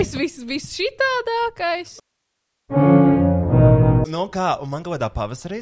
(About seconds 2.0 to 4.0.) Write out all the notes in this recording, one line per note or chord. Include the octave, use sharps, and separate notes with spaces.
D3 F3 C#4
F2
A1 B2 D#3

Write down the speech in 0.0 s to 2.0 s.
Es vis, vis šitādākais.